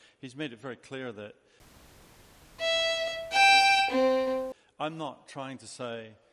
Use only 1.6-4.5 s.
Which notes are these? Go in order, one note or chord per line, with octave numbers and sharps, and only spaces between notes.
E5
G5 E7
C4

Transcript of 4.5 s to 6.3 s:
I'm not trying to say